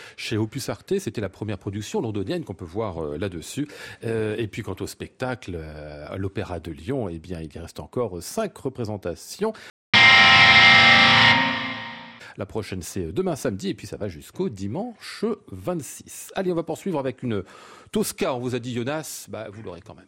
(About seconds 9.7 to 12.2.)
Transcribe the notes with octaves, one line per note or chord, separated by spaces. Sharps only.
A#3 C4